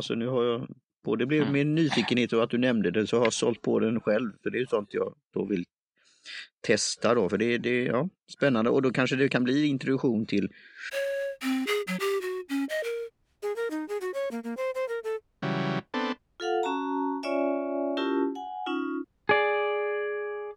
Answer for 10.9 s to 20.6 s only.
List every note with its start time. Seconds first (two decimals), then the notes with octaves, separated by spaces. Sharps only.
10.92 C#5
11.42 C4
11.67 G#4
11.87 F#3
12.00 G4
12.21 F#4
12.49 C#4
12.69 D#5
12.84 A#4
13.43 G#4
13.56 A#4
13.71 D#4
13.89 G#4
14.01 F#4
14.14 C#5
14.31 A#3
14.44 A#3
14.57 C5
14.75 C5
14.89 A#4
15.04 A4
15.42 C#3 E3 F#3 G3
15.94 B3 C4 D4 A4
16.40 F4 A4 F5 F#5
16.63 C#4 F#4 A5 A#5
17.23 C#4 F4 C#5 D5 E5 G#5
17.97 C#4 E4 F4 G4 A#4 A5
18.35 F#5 G#5
18.66 C#4 D#4 F4
19.29 G#4 D5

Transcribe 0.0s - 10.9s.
Alltså, nu har jag både blivit Mm. mer nyfikenhet och att du nämnde det så har jag sålt på den själv. För det är ju sånt jag då vill testa då. För det, det är ja, spännande och då kanske det kan bli introduktion till